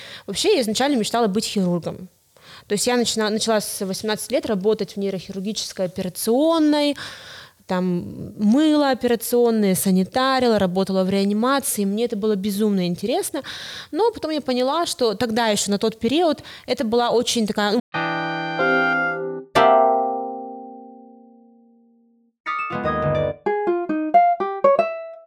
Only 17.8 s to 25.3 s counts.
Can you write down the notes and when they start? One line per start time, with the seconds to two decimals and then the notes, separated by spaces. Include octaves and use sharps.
17.94 E3 D4 D#5 G5
18.59 C4 G4 F5
19.55 A#3 C4 G4 E5 F#5 A5
22.46 D6 D#6 F6 A6 B6 C#7
22.59 E7
22.70 G#3 B3 F4
22.83 D#2 D#5 D#6 G#6
23.02 G1
23.15 D5
23.46 G#4
23.67 F4
23.89 D#4
24.14 F5
24.40 G4
24.64 C#5
24.79 E5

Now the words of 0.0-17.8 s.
Вообще я изначально мечтала быть хирургом. То есть я начала, начала с 18 лет работать в нейрохирургической операционной, там мыла операционные, санитарила, работала в реанимации, мне это было безумно интересно, но потом я поняла, что тогда еще на тот период это была очень такая ну,